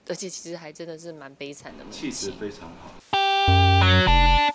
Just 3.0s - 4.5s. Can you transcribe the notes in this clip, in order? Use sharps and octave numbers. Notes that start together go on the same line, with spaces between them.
G4
F#2
F#3
F1 D4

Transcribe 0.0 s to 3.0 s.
而且其实还真的是蛮悲惨的，气质非常好。